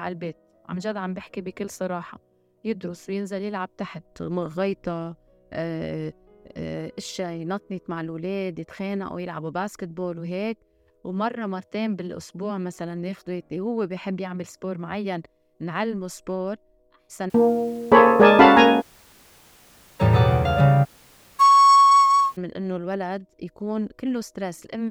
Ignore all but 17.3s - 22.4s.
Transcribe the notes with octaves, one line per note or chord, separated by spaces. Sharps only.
A#3
A#3 G#4 A4 C5 C#5 B5
G#3 G#4 A#4 D5 G#5 A5
C#4 F#4 A4 F5 A5 B5
A#3 G#5 A#5
E2 A2 G3 A4 C#5 A#5
B2 G#4 A4 F#5 D6
C#2
F5
C#3 G3 D5
C#6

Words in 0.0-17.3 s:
على البيت عم جد عم بحكي بكل صراحة. يدرس وينزل يلعب تحت مغيطة آه، آه، اشياء ينطنط مع الاولاد يتخانقوا يلعبوا basketball وهيك. ومرة مرتين بالأسبوع مثلا ناخده هو بحب يعمل sport معين نعلمه sport أحسن